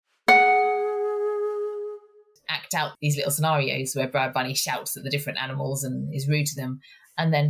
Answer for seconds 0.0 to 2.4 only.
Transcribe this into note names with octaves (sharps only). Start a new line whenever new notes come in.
G#4 F#5